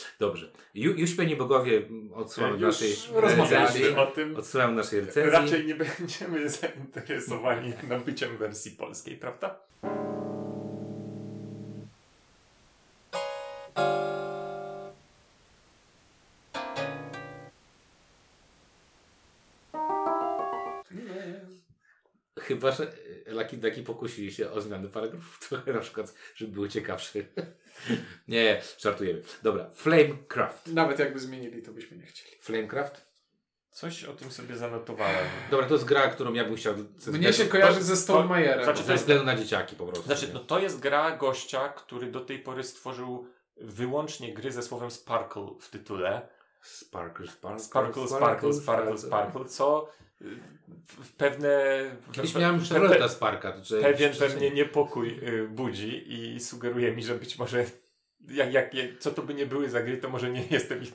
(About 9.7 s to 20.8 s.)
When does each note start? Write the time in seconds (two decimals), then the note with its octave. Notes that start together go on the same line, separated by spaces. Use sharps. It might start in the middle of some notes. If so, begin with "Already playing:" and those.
9.83 A2 D3 G3 G#3
13.13 B4 C#5 D#5 G#5 A#5 C6
13.76 D3 G3 F4 C#5 G#5
16.54 A#3 C4 D4 E4 B4
16.76 A#2 D3 C#4 B4 C#5 D#5
17.13 G4
19.74 D#4
19.89 G4
20.06 E4
20.21 F5
20.39 C#5
20.53 B5
20.66 D6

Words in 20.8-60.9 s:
Nie. Chyba, że Laki Daki pokusili się o zmianę paragrafów trochę na przykład, żeby były ciekawsze. nie, żartujemy. Dobra, Flamecraft. Nawet jakby zmienili, to byśmy nie chcieli. Flamecraft? Coś o tym sobie zanotowałem. Dobra, to jest gra, którą ja bym chciał... Mnie się kojarzy ze Stonemayerem. Znaczy, ze względu na dzieciaki po prostu. Znaczy, no to jest gra gościa, który do tej pory stworzył wyłącznie gry ze słowem Sparkle w tytule. Sparkle, sparkle, sparkle, sparkle, sparkle, sparkle, co w pewne... Kiedyś miałem Charlotte Sparka. Pewien we mnie niepokój y, budzi i sugeruje mi, że być może jak, jak, jak, co to by nie były za gry, to może nie jestem ich